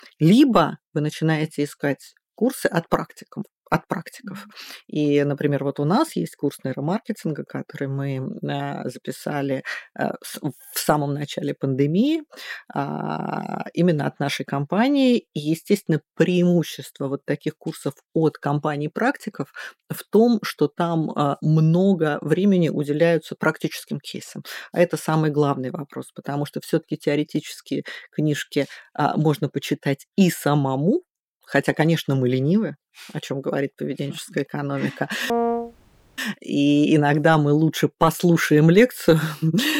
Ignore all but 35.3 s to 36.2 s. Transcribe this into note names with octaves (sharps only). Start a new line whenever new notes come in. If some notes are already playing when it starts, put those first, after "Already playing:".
Already playing: A#3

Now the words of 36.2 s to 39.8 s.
И иногда мы лучше послушаем лекцию,